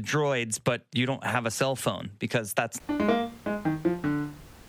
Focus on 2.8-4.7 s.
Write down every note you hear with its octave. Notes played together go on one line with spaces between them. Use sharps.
D4
G#3
A#3
G#3
D#3
F3
D3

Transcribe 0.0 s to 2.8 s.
droids but you don't have a cell phone because that's